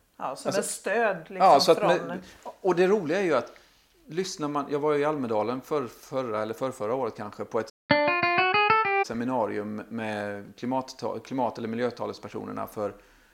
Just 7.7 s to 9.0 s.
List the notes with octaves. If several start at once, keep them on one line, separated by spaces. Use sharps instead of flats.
D4
F4
F4
F#4
G#4
A4
G4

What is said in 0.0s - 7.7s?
Ja, som Alltså- ett stöd liksom Ja, så att från... med, och det roliga är ju att lyssnar man, jag var i Almedalen för, förra eller för förra året kanske på ett